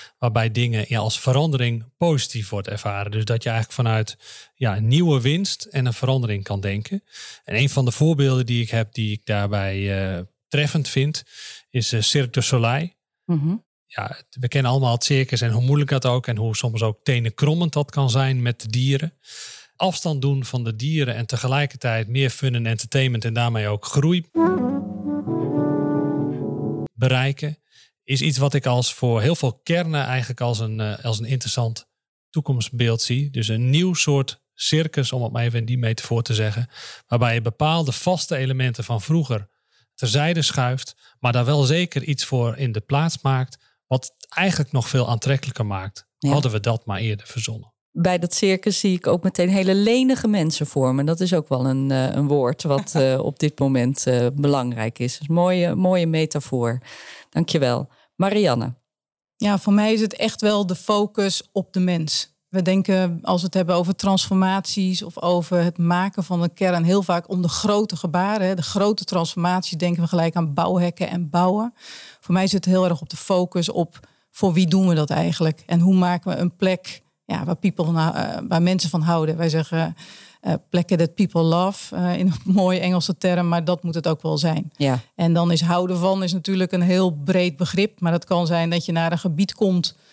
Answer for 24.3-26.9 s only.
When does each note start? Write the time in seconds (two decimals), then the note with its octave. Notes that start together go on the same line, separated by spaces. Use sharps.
24.35 G#2 E4
24.44 F#2 F#4
24.53 G#2
24.58 B3
24.69 C#4
25.04 D4
25.27 B2 D3 E4
25.42 C#3 E3
25.50 D4
25.57 D3 F#3
25.72 E3 G#3
25.95 C#3 E3
26.10 E3
26.19 B2 D3
26.41 A2 C#3
26.57 D3
26.64 A2 C#3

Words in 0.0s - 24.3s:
waarbij dingen ja, als verandering positief wordt ervaren. Dus dat je eigenlijk vanuit ja, nieuwe winst en een verandering kan denken. En een van de voorbeelden die ik heb, die ik daarbij treffend vind, is Cirque du Soleil. Mm ja, we kennen allemaal het circus en hoe moeilijk dat ook en hoe soms ook tenenkrommend dat kan zijn met de dieren afstand doen van de dieren en tegelijkertijd meer fun en entertainment en daarmee ook groei